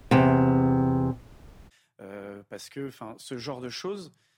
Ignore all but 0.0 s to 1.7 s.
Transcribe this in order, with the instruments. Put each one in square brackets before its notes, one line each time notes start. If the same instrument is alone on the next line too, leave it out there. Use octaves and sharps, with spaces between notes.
[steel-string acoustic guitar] E2 C3